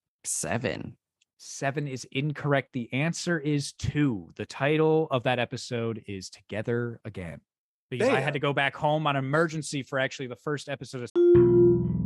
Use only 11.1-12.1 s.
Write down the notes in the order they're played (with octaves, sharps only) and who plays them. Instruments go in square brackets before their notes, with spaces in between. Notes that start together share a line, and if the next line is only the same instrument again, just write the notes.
[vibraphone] F4
[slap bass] E1 B1